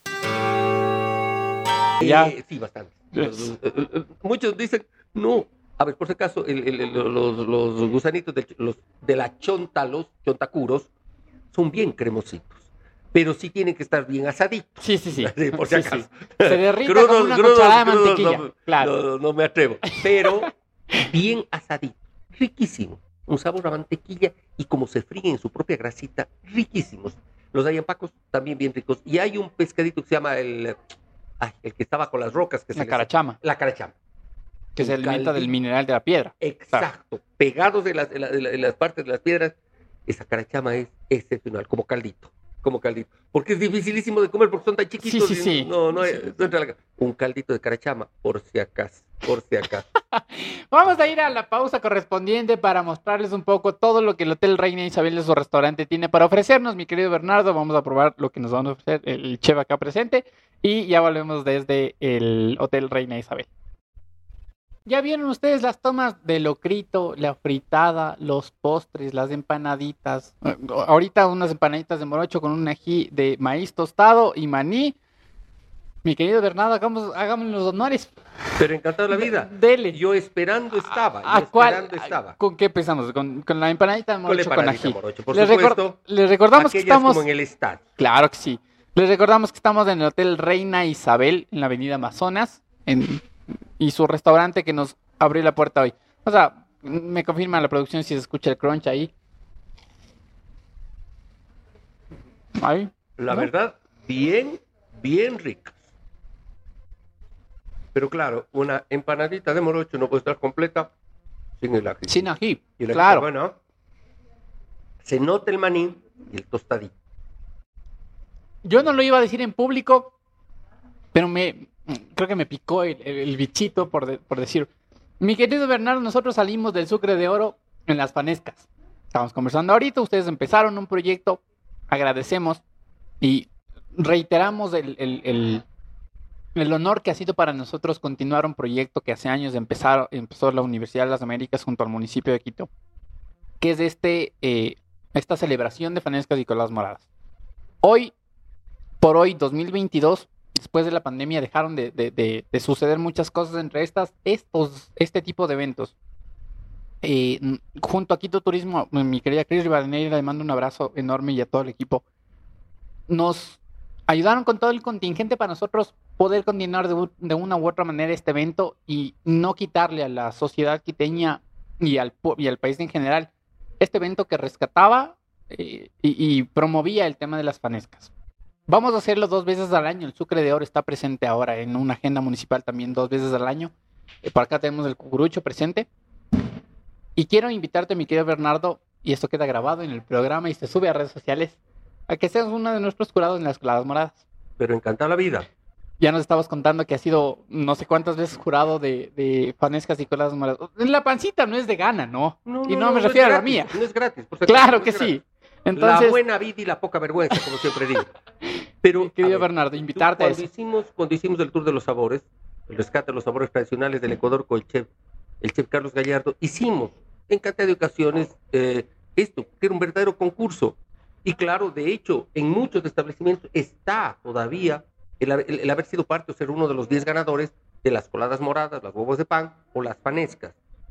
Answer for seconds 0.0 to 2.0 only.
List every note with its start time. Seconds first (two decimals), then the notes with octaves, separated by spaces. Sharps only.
0.06 G4
0.23 A2 G3 G4 C#5
1.65 D5 E5 G5 A#5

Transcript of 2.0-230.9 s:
Eh, ya. Sí, bastante. Eh, eh, eh, Muchos dicen, no. A ver, por si acaso, el- el- el- los, los gusanitos de, los, de la chonta, los chontacuros, son bien cremositos. Pero sí tienen que estar bien asaditos. Sí, sí, sí. Por si Sí, sí. acaso. Se derrita Crudos, con una cucharada de mantequilla. no, claro. No, no me atrevo. Pero bien asadito. Riquísimo. Un sabor a mantequilla y como se fríe en su propia grasita, riquísimos. Los ayampacos también bien ricos. Y hay un pescadito que se llama el, ay, el que está bajo las rocas. Que se La le- carachama, La carachama. que se alimenta del mineral de la piedra. Exacto. Pegados de las, la- de las partes de las piedras, esa carachama es excepcional, como caldito. Como caldito. Porque es dificilísimo de comer porque son tan chiquitos. sí, y sí. No, no, Sí. no entra la- Un caldito de carachama, por si acaso. Por si acaso. Vamos a ir a la pausa correspondiente para mostrarles un poco todo lo que el Hotel Reina Isabel de su restaurante tiene para ofrecernos, mi querido Bernardo. Vamos a probar lo que nos van a ofrecer el chef acá presente y ya volvemos desde el Hotel Reina Isabel. Ya vieron ustedes las tomas de locrito, la fritada, los postres, las empanaditas. Ahorita unas empanaditas de morocho con un ají de maíz tostado y maní. Mi querido Bernardo, hagamos, hagamos los honores. Pero encantado de la vida. Dele. Yo esperando estaba. ¿A yo cuál- esperando estaba. ¿Con qué empezamos? ¿Con, con la empanadita de Con la morocho con empanadita ají? morocho, por les, recor- supuesto. les recordamos que estamos... como en el estadio. Claro que sí. Les recordamos que estamos en el Hotel Reina Isabel, en la avenida Amazonas, en... y su restaurante que nos abrió la puerta hoy. O sea, me confirma la producción si se escucha el crunch ahí. Ahí. La ¿No? verdad, bien, bien ricas. Pero claro, una empanadita de morocho no puede estar completa sin el ají. Sin ají. Y el ají, Claro. Bueno, se nota el maní y el tostadito. Yo no lo iba a decir en público, pero me creo que me picó el, el- el bichito por, de- por decir. Mi querido Bernardo, nosotros salimos del Sucre de Oro en las Fanescas. Estamos conversando ahorita, ustedes empezaron un proyecto, agradecemos y reiteramos el, el- el- el honor que ha sido para nosotros continuar un proyecto que hace años empezaron, empezó la Universidad de las Américas junto al municipio de Quito, que es este, eh, esta celebración de Fanescas y Colas Moradas. Hoy, por hoy, 2022, después de la pandemia, dejaron de, de- de- de suceder muchas cosas entre estas, estos, este tipo de eventos. N- junto a Quito Turismo, mi querida Cris Rivadeneira, le mando un abrazo enorme y a todo el equipo. Nos ayudaron con todo el contingente para nosotros poder continuar de, una u otra manera este evento y no quitarle a la sociedad quiteña y al, y al país en general este evento que rescataba eh, y, y promovía el tema de las fanescas. Vamos a hacerlo dos veces al año. El Sucre de Oro está presente ahora en una agenda municipal también dos veces al año. Eh, por acá tenemos el cucurucho presente. Y quiero invitarte, mi querido Bernardo, y esto queda grabado en el programa y se sube a redes sociales, a que seas uno de nuestros jurados en las coladas moradas. Pero encantado la vida. Ya nos estabas contando que ha sido no sé cuántas veces jurado de, de fanescas y coladas moradas. En la pancita no es de gana, ¿no? y no, me es refiero a la gratis, mía. No es gratis. por Claro no que gratis. sí. Entonces, La buena vida y la poca vergüenza, como siempre digo. Pero, querido a ver, Bernardo, invitarte a cuando eso. hicimos, cuando hicimos el tour de los sabores, el rescate de los sabores tradicionales del Ecuador con el chef, el chef Carlos Gallardo, hicimos en cantidad de ocasiones eh, esto, que era un verdadero concurso. Y claro, de hecho, en muchos establecimientos está todavía el, el- el haber sido parte o ser uno de los 10 ganadores de las coladas moradas, las huevos de pan o las panescas.